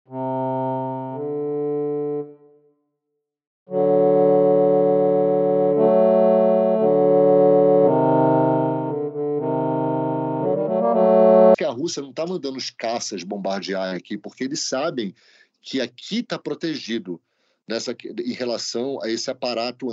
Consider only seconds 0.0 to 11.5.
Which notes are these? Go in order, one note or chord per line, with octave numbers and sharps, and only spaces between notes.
C3
D3
D3 F#3
F#3 A3
D3 F#3
C3 D#3
D3
D3
C3 D#3
D3 F#3
D#3 G3
F#3 A3
G3 A#3
F#3 A3